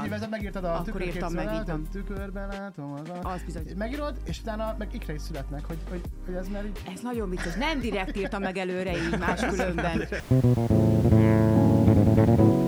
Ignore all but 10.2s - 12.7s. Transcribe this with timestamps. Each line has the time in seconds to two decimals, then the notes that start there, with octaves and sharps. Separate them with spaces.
10.31 C3
10.44 B2
10.57 A#2
10.70 E2 A2 C#3 F3
11.05 A#2
11.12 A2
11.55 F2 D3 F#3 A#3 C#4
11.87 A2
11.96 G#2
12.07 A2
12.17 A2
12.28 A#2
12.38 A2 C#3 F#3 B3 E4